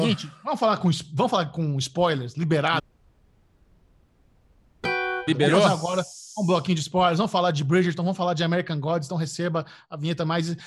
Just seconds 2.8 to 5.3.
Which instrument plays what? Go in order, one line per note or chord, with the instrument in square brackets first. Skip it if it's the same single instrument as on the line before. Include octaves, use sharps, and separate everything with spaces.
[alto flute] F#4 [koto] B4 G5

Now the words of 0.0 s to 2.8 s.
o seguinte: vamos falar com, vamos falar com spoilers, liberado.